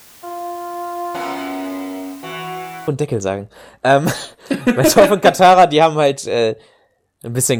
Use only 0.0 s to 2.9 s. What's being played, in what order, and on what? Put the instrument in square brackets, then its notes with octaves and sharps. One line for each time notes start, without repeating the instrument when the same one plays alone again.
[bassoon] F4
[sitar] F#2 B3 C#4
[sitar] E3 [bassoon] F#4